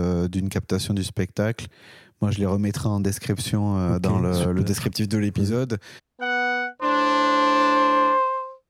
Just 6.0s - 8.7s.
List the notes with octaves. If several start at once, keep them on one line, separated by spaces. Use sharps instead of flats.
B3 F#5
A2 D4 C5